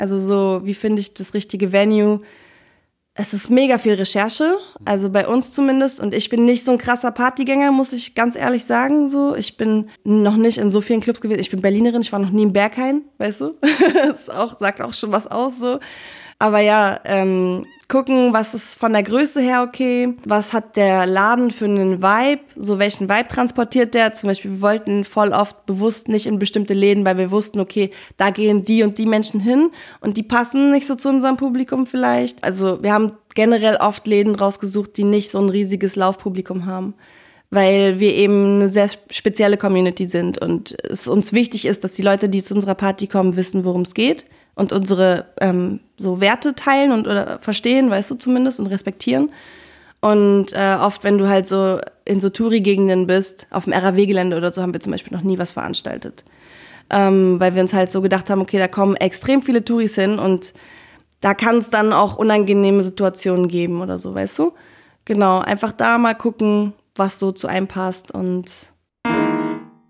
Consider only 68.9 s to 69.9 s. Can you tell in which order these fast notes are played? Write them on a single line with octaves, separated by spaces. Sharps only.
A#3 E3 G#3 D#3